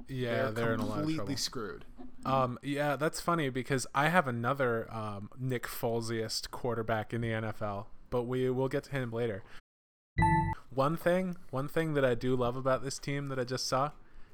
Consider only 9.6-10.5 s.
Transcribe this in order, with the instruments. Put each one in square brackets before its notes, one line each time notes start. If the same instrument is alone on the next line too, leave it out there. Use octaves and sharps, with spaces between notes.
[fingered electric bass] G1 E3 [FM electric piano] A5 B6